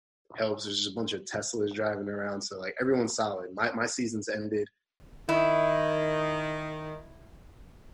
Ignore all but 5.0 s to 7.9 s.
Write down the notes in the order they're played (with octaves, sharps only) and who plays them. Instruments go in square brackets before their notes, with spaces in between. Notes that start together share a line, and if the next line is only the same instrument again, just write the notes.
[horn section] D#3 [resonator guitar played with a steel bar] E4